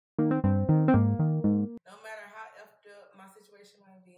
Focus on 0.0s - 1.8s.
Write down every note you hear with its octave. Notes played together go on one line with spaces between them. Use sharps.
D#3 A#3
C4
G2 C4
D#3
C4
G#2 A#3
D#3
G#2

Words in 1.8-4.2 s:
no matter how effed up my situation might be.